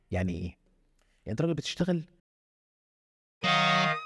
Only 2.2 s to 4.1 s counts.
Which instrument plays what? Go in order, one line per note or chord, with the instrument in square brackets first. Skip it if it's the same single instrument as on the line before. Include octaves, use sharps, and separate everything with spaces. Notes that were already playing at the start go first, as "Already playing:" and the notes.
[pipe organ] D#3 D#5 F5 [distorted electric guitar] F#3 F#5 [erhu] D#6